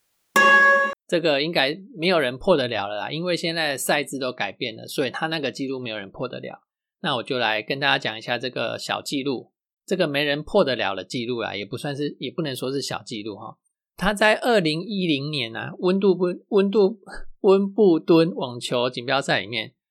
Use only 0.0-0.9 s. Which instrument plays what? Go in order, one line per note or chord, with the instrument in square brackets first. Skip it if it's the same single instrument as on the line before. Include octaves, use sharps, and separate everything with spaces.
[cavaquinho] C#5